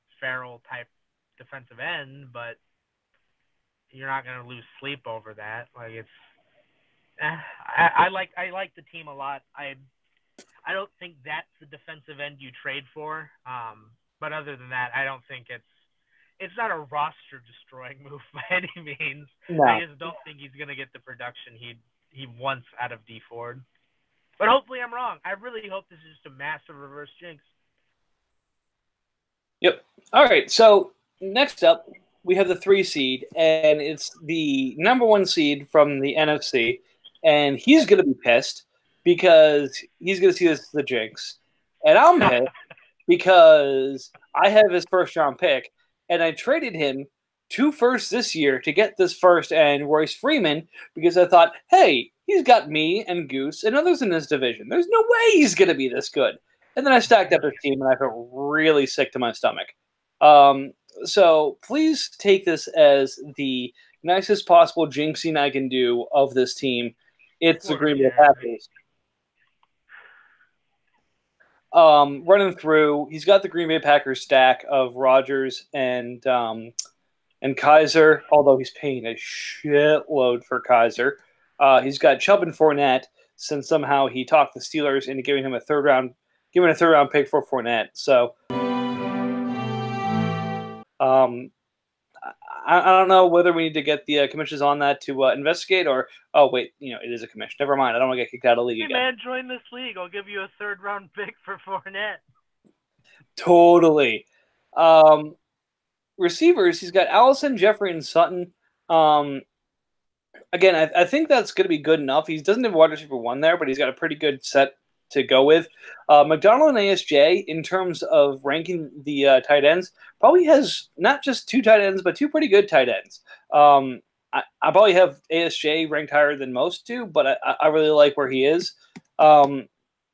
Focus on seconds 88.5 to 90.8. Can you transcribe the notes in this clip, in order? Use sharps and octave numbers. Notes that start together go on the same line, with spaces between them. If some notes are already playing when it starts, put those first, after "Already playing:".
Already playing: C3 G3 B3 B4
C3 G3 B3
B2 A3 G4
A2 E3 A3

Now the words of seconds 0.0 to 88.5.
Ferrell type defensive end, but you're not going to lose sleep over that. Like it's, eh, I, I like I like the team a lot. I I don't think that's the defensive end you trade for. Um, but other than that, I don't think it's it's not a roster destroying move by any means. No. I just don't think he's gonna get the production he he wants out of Dee Ford. But hopefully I'm wrong. I really hope this is just a massive reverse jinx. Yep. All right. So next up, we have the three seed, and it's the number one seed from the NFC, and he's going to be pissed because he's going to see this as the jinx, and I'm pissed because I have his first round pick, and I traded him two firsts this year to get this first and Royce Freeman because I thought, hey, he's got me and Goose and others in this division. There's no way he's going to be this good. And then I stacked up his team, and I felt really sick to my stomach. Um, so please take this as the nicest possible jinxing I can do of this team. It's the Green Bay Packers. Um, running through, he's got the Green Bay Packers stack of Rodgers and um, and Kizer, although he's paying a shitload for Kizer. Uh, he's got Chubb and Fournette, since somehow he talked the Steelers into giving him a third round, giving a third round pick for Fournette. So